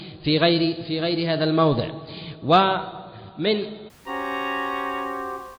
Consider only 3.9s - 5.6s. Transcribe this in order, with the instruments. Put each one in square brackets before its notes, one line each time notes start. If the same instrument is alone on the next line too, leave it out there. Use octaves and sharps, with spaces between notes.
[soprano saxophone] C#4 [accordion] F#4 G4 C5 [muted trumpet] A#5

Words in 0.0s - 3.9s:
في غير في غير هذا الموضع. ومن